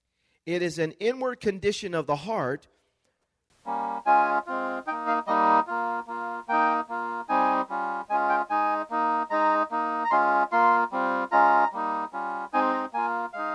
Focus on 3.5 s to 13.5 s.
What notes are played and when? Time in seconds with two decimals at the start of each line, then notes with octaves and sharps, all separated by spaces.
3.66 G3 A#3 C#4
4.06 G#3 C#4 F4 G#5
4.47 G#3 C4 F4
4.87 D#4 G5
4.91 A#3
5.07 F5
5.27 G3 A#3 D#4 D#5
5.67 A#3 F4
6.07 A#3 F4
6.48 A#3 D#4 G5
6.89 A#3 F4
7.29 G3 C4 D#4 G#5
7.69 G3 C#4 F4
8.09 G#3 C#4 F4 G#5
8.29 G5
8.50 G#3 D#4 G#5
8.90 A#3 D#4
9.30 G#3 D#4 A#5
9.71 A#3 D#4
10.05 A#5
10.11 G#3 C#4 F4 C6
10.52 A#3 F4 C6
10.92 G3 C4 F4
11.32 G#3 C#4 F4 A#5
11.73 G3 A#3 D#4
12.13 G3 C#4 F4
12.53 G#3 C4 D#4 G#5
12.74 A#5
12.93 A#3 F4 G#5
13.33 G#3 D#4 F5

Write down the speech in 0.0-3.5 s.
It is an inward condition of the heart,